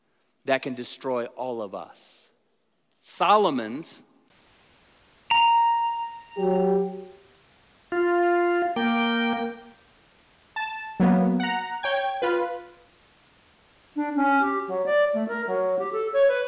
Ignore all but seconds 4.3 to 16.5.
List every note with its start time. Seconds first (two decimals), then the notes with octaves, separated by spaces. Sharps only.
5.31 A#5
6.38 F#3 G4
7.92 F4
8.76 A#3 G5
10.56 A5
11.00 F#3 A#3 B3
11.40 F#5 A#5
11.83 C#5 G5 G#6
12.22 F4 B4
13.96 D4
14.16 C#4
14.40 G4
14.67 F#3
14.86 D5
15.13 A3
15.28 A#4
15.47 F#3
15.78 G4
15.92 A4
16.13 C#5
16.27 B4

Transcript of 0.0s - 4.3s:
that can destroy all of us. Solomon's